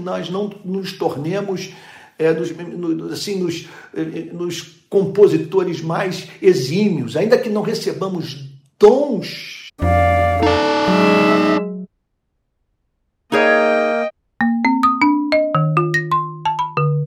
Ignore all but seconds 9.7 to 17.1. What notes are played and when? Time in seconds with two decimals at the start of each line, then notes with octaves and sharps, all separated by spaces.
9.82 F2 D5 F5
10.43 D#4 A4 D5
10.88 F#3 G#3 E5
13.32 A#3 D#4 G#4 C#5 D#5 G5
14.41 A#3
14.65 C4
14.83 D#6
15.02 D4
15.32 D#5
15.55 D#3
15.77 F4
15.94 A#6
16.12 C6
16.45 A5
16.59 B5
16.77 D3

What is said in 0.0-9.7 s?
nós não nos tornemos é, nos, assim, nos, eh, nos compositores mais exímios, ainda que não recebamos dons